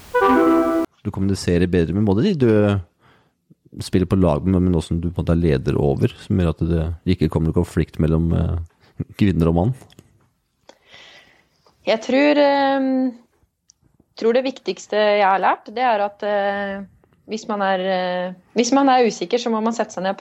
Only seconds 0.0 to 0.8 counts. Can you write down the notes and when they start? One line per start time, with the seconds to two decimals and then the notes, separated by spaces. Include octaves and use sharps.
0.14 B4
0.21 G4
0.29 C4
0.36 E4